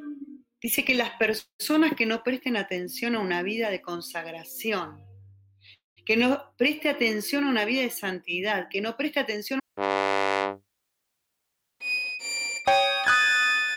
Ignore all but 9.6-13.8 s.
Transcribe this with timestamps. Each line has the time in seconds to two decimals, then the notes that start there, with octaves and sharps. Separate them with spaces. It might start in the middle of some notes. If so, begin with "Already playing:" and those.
9.79 G2
11.82 D#7
12.21 D7
12.67 C#5 G5 D#6
13.07 D#6 F#6 G#6 A6 D#7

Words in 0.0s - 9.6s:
Dice que las personas que no presten atención a una vida de consagración, que no preste atención a una vida de santidad, que no preste atención